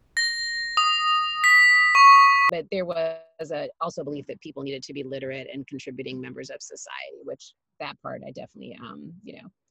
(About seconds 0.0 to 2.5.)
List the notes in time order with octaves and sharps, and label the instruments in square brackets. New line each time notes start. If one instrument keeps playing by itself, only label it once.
[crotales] A#6
D#6
B6
C#6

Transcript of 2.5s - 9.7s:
But there was a, also a belief that people needed to be literate and contributing members of society, which that part I definitely, um, you know,